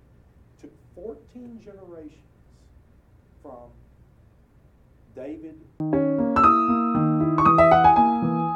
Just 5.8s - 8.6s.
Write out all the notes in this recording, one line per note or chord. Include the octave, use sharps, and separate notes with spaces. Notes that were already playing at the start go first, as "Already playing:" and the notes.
Already playing: D#3
C#4
A#3
E6
E4 D#6
A#3
D#3
E4
C#6
E3 D#6
E5
E4 F#5
G#5
A#3 G#5
E3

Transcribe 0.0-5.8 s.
Took 14 generations from David,